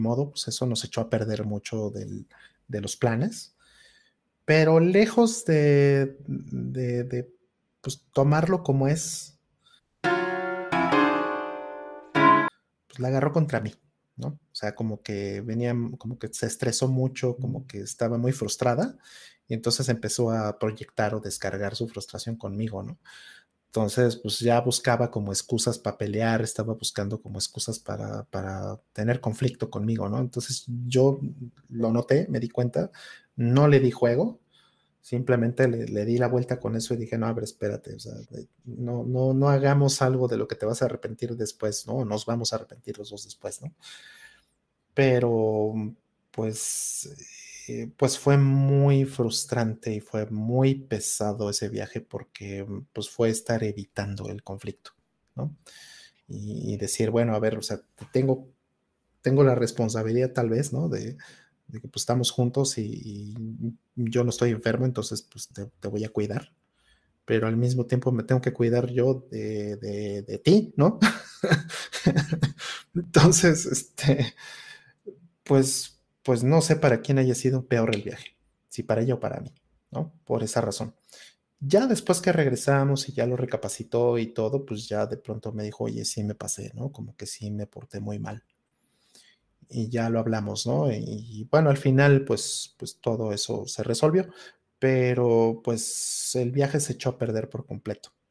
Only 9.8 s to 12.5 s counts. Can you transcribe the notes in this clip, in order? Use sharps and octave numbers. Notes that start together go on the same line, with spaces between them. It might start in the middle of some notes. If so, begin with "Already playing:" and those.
F#3 F4
F2 E4 G#5
D4 D#4 F#4 G#4 C5
A2 D3 G#3 C#4 E4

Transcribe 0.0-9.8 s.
modo, pues eso nos echó a perder mucho de los planes. Pero lejos de, pues, tomarlo como es,